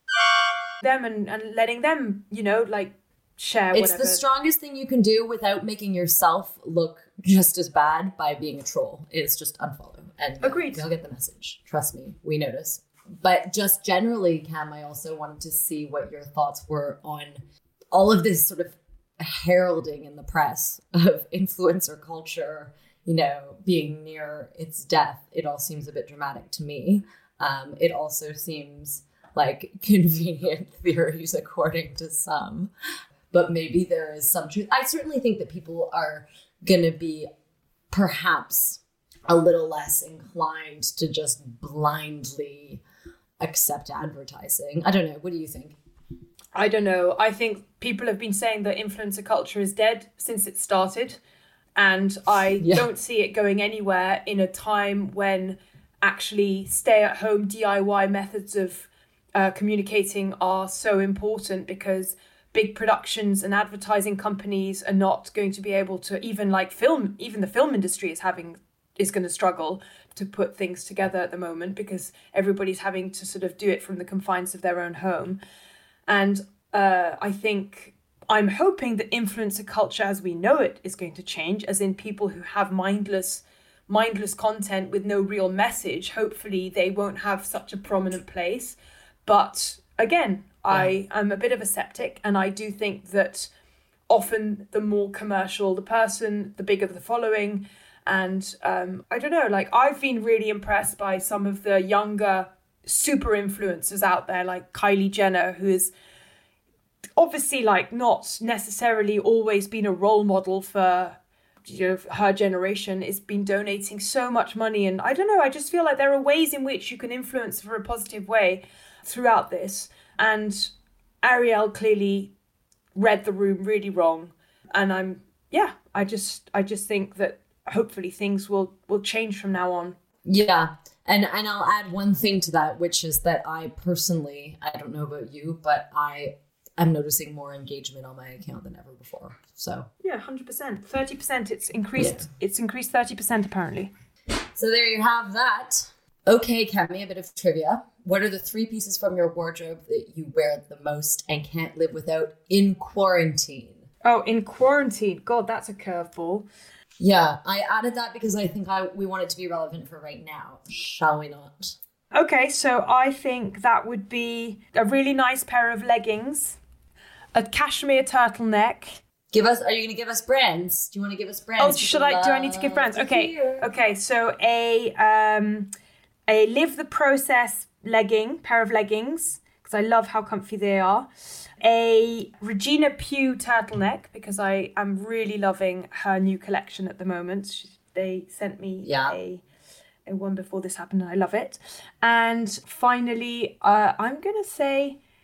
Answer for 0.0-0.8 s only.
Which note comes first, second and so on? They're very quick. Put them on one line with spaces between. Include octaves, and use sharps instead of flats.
G6 F#6 D6 F5 C#6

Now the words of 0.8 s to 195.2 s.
them and and letting them you know like share It's whatever the strongest thing you can do without making yourself look just as bad by being a troll. Is just unfollow and Agreed. They'll get the message. Trust me, we notice. But just generally, Cam, I also wanted to see what your thoughts were on all of this sort of heralding in the press of influencer culture. You know, being near its death. It all seems a bit dramatic to me. Um, it also seems like convenient theories, according to some but maybe there is some truth. I certainly think that people are going to be perhaps a little less inclined to just blindly accept advertising. I don't know. What do you think? I don't know. I think people have been saying that influencer culture is dead since it started. And I Yeah. don't see it going anywhere in a time when actually stay at home DIY methods of uh, communicating are so important because big productions and advertising companies are not going to be able to even like film even the film industry is having is going to struggle to put things together at the moment because everybody's having to sort of do it from the confines of their own home. And uh, I think I'm hoping that influencer culture as we know it is going to change, as in people who have mindless mindless content with no real message. Hopefully they won't have such a prominent place. But again, I am a bit of a skeptic and I do think that often the more commercial the person, the bigger the following. And um, I don't know, like I've been really impressed by some of the younger super influencers out there, like Kylie Jenner, who is obviously like not necessarily always been a role model for you know her generation is been donating so much money and i don't know i just feel like there are ways in which you can influence for a positive way throughout this and ariel clearly read the room really wrong and i'm yeah i just i just think that hopefully things will will change from now on Yeah. And and I'll add one thing to that, which is that I personally, I don't know about you, but I am noticing more engagement on my account than ever before. So yeah 100% 30% it's increased it's increased 30% apparently So there you have that. Okay, Kemi, a bit of trivia. What are the three pieces from your wardrobe that you wear the most and can't live without in quarantine? oh in quarantine god that's a curveball Yeah, I added that because I think I we want it to be relevant for right now. Shall we not? Okay, so I think that would be a really nice pair of leggings, a cashmere turtleneck. Give us. Are you going to give us brands? Do you want to give us brands? Oh, should I? Do I need to give brands? Okay, okay. So a um, a live the process legging, pair of leggings, because I love how comfy they are. a Regina Pyo turtleneck because I am really loving her new collection at the moment. She, they sent me Yeah. a, a one before this happened and I love it. And finally, uh, I'm going to say